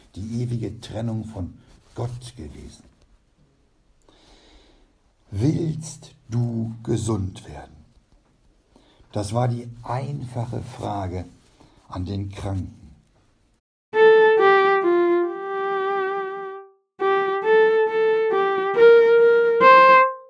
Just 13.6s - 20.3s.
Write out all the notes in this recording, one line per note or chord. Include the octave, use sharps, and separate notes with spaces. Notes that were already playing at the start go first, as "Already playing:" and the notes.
A4
G4
F4
G4
G4
A4
A4
G4
A#4
A#4
C5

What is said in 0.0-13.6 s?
die ewige Trennung von Gott gewesen. Willst du gesund werden? Das war die einfache Frage an den Kranken.